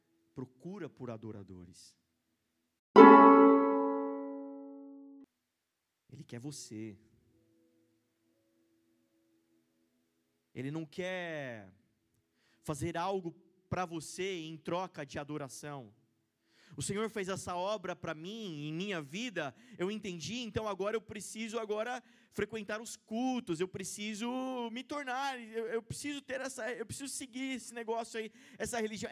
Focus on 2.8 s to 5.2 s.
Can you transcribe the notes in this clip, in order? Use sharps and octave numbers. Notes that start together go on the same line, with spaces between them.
C#4 A4 B5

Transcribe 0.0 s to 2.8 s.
procura por adoradores.